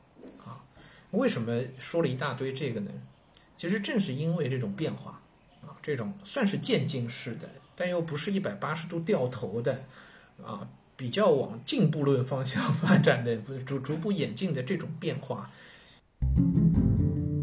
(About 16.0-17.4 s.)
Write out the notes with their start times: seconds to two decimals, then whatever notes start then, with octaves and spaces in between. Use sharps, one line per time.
16.22 C2
16.36 C3 F3 C#4
16.55 C3 E3 F3 G#3
16.74 G#1 F2 A2 C3
16.97 F2 D3
17.16 D3